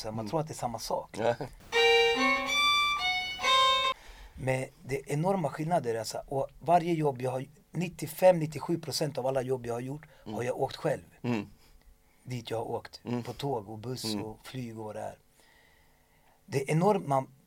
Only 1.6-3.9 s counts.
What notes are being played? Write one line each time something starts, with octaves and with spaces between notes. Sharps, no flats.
A#4 G5
C4 C#5
D6
F#5
C5 C#5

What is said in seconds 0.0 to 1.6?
så, man tror att det är samma sak.